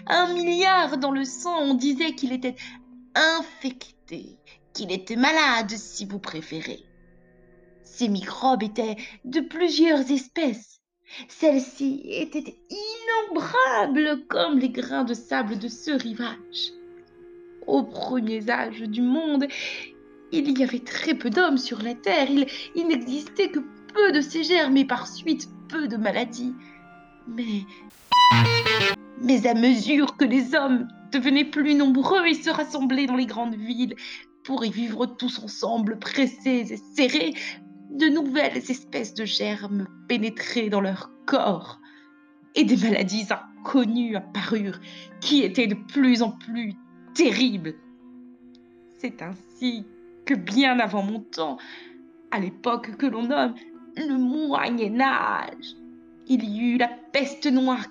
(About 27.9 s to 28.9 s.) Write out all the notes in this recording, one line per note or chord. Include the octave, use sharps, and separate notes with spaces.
B5
A#2
A#4
A3
G3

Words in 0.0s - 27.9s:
un milliard dans le sang, on disait qu'il était infecté, qu'il était malade si vous préférez. Ces microbes étaient de plusieurs espèces celle-ci était innombrable comme les grains de sable de ce rivage. Aux premiers âges du monde, il y avait très peu d'hommes sur la terre. Il, n'existait que peu de germes et par suite peu de maladies. Mais,